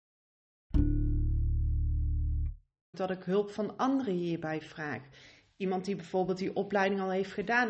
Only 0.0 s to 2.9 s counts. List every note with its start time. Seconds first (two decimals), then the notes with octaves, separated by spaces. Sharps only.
0.74 D1 D4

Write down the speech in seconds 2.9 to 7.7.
dat ik hulp van anderen hierbij vraag? Iemand die bijvoorbeeld die opleiding al heeft gedaan